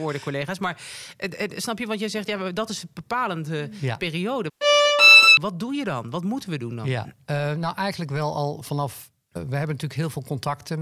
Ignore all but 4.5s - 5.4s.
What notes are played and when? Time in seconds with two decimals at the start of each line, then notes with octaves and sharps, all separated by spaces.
4.63 D5
5.00 E6